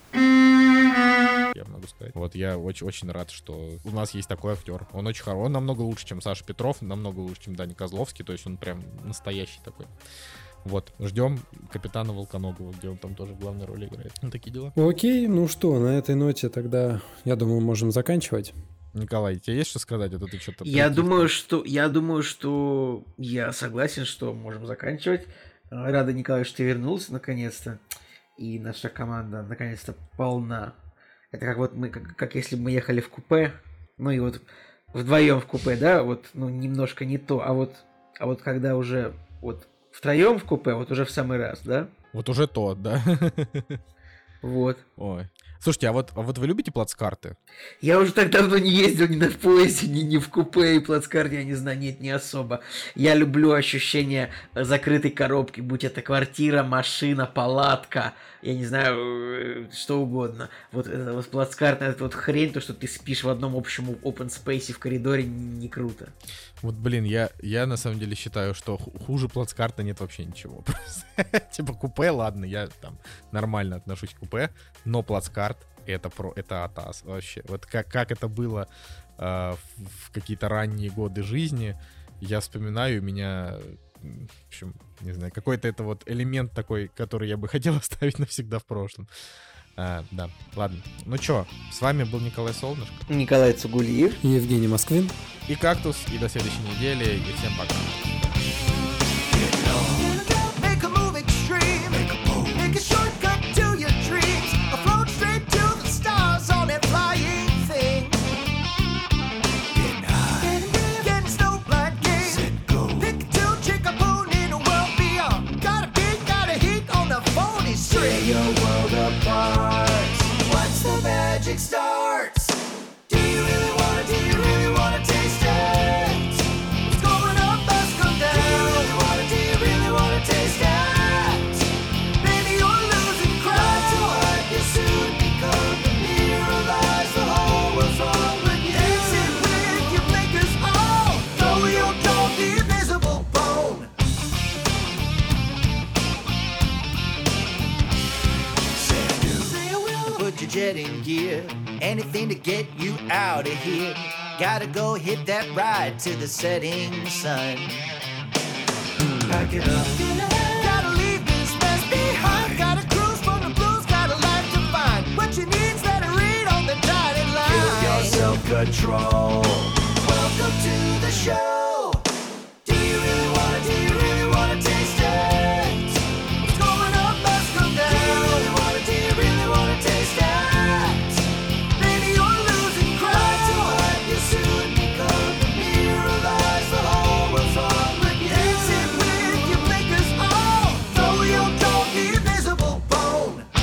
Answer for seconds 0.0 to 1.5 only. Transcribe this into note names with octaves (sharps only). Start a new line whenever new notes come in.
C4
B3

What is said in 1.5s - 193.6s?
я могу сказать. Вот я очень, очень рад, что у нас есть такой актер. Он очень хороший, он намного лучше, чем Саша Петров, намного лучше, чем Даня Козловский, то есть он прям настоящий такой. Вот, ждем капитана Волконогова, где он там тоже в главной роли играет. Ну, такие дела. Окей, ну что, на этой ноте тогда, я думаю, можем заканчивать. Николай, тебе есть что сказать? Это ты что-то... Я думаю, что я думаю, что я согласен, что можем заканчивать. Рада, Николай, что ты вернулся наконец-то. И наша команда наконец-то полна. Это как вот мы, как, как если бы мы ехали в купе, ну и вот вдвоем в купе, да, вот, ну, немножко не то, а вот, а вот когда уже вот втроем в купе, вот уже в самый раз, да? Вот уже то, да. Вот. Ой. Слушайте, а вот, а вот вы любите плацкарты? Я уже так давно не ездил ни на поезде, ни, ни в купе и плацкарте, я не знаю, нет, не особо. Я люблю ощущение закрытой коробки, будь это квартира, машина, палатка, я не знаю, э, что угодно. Вот это вот плацкартная эта вот хрень, то, что ты спишь в одном общем open space в коридоре, не круто. Вот, блин, я, я на самом деле считаю, что хуже плацкарта нет вообще ничего. Типа купе, ладно, я там нормально отношусь к купе, но плацкарт это про это атас вообще. Вот как, как это было э, в какие-то ранние годы жизни, я вспоминаю, у меня в общем, не знаю, какой-то это вот элемент такой, который я бы хотел оставить навсегда в прошлом. А, да, ладно. Ну чё, с вами был Николай Солнышко. Николай Цугулиев. И Евгений Москвин. И Кактус. И до следующей недели. И всем пока. String. your world apart. Once the magic starts. Do you really will. Put your jet in gear. Anything to get you out of here. Gotta go hit that ride to the setting sun. Pack it up. Gotta leave this mess behind. Gotta cruise from the blues. Got a life to find. What you need's that I read on the dotted line. your self control. Welcome to the show.